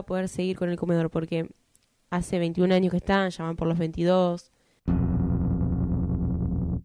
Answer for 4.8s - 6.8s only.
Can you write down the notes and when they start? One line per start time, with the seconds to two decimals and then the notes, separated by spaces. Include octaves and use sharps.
4.88 D#1 B1 F2